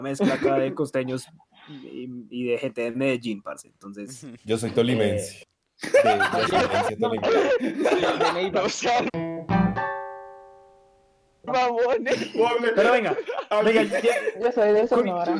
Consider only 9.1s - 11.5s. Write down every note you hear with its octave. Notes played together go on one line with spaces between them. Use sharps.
E3
A#1 G3 G4 D5
G4 C#5 A5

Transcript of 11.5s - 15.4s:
mamones. Pero venga, venga, ya- Yo soy de Sonora.